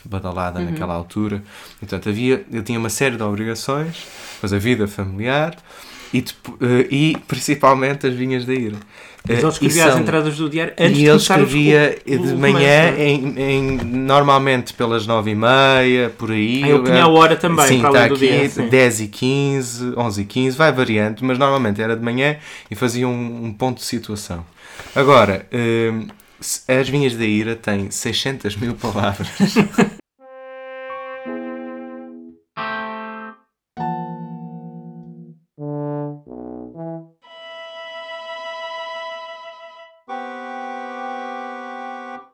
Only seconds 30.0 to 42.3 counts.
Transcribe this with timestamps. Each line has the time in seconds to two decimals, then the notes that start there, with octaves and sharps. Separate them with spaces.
30.21 C4
30.90 C#6
31.26 B3 E4 G#4
32.57 A3 C4 G4
33.77 E3 F3 A#3 F#5 A5
35.58 D3
36.27 B1
36.74 E3
37.27 E5 B5
40.09 B3 C4 G4 B4 C#6 D6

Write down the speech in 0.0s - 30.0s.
badalada uhum. naquela altura. Portanto, havia, eu tinha uma série de obrigações, depois a vida familiar e, eh, e principalmente as vinhas da ira. Mas ele escrevia são, as entradas do diário antes e ele escrevia o, o, de manhã, em, em, normalmente pelas nove e meia, por aí. Ah, ele punha a hora também, sim, para está aqui, dia, sim. 10 e 15, 11 e 15, vai variando, mas normalmente era de manhã e fazia um, um ponto de situação. Agora, hum, as Vinhas da Ira têm 600 mil palavras.